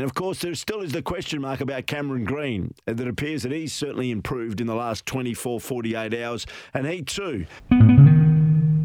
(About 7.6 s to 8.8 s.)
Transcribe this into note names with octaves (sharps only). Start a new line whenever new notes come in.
B3
A2
B3
C#3
D#3